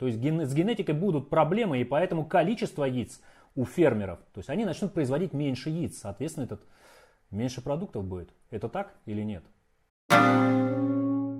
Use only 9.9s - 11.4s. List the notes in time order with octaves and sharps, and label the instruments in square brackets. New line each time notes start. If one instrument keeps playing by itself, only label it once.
[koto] A#2 G3 B3 D4 [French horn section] C4
[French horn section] C#4